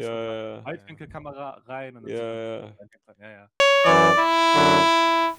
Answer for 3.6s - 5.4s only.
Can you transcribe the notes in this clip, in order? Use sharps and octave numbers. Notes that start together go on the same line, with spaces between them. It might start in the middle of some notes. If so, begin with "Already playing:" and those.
Already playing: C#5
F#2 E3 D5
E4
F#2 D3 F#3